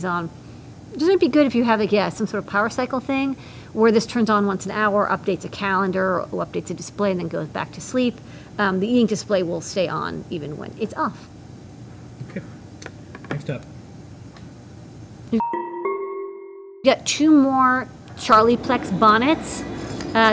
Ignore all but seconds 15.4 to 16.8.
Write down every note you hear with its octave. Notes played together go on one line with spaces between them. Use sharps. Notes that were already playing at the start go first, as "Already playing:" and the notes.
Already playing: A#5
F4
G4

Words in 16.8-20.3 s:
got two more Charlieplex bonnets. Uh,